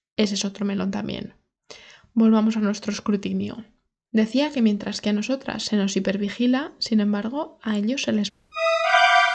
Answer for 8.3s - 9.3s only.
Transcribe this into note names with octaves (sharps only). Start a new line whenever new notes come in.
E5 D#6
F5 F#5 B5 D6 G6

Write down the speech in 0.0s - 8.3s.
ese es otro melón también. Volvamos a nuestro escrutinio. Decía que mientras que a nosotras se nos hipervigila, sin embargo, a ellos se les